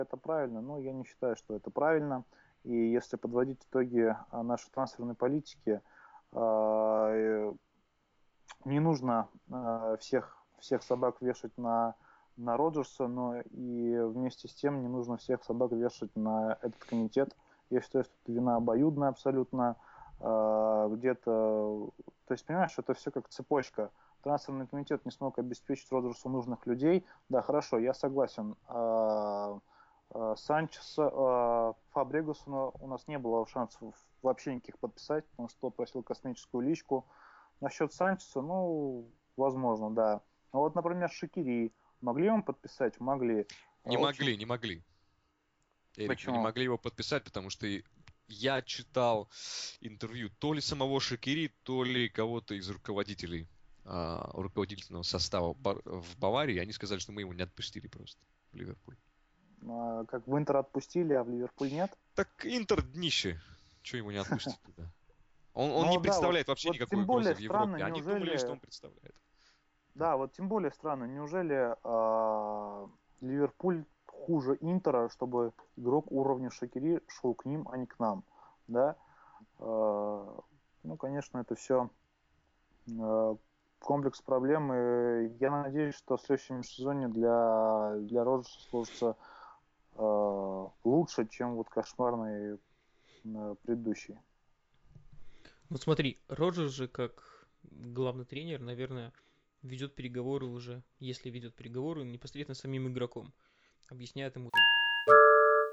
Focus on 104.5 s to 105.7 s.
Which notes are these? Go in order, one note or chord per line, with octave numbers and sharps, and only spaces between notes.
A#5 G#6 F7
A4 D5 D6 E6 F6 G#6